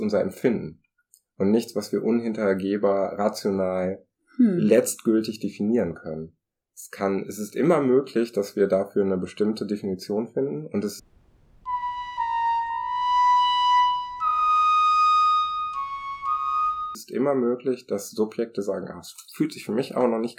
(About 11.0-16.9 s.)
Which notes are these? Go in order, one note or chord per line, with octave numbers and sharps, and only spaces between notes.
B5
A#5
B5
D#6
C#6
D#6